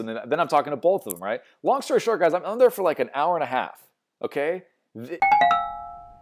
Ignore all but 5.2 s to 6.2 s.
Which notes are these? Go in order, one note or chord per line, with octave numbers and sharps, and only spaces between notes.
G5
G#5
F5
E6